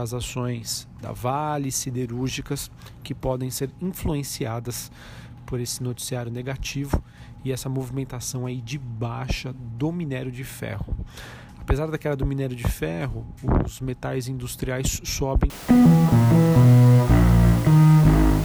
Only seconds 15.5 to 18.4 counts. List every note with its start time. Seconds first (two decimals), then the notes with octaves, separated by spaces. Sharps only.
15.70 B3
15.85 E3
16.12 A#2
16.31 E3
16.56 B2
17.09 A#1
17.67 D#3
18.05 G#1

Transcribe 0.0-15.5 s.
as ações da Vale, siderúrgicas, que podem ser influenciadas por esse noticiário negativo e essa movimentação aí de baixa do minério de ferro. Apesar da queda do minério de ferro, os metais industriais sobem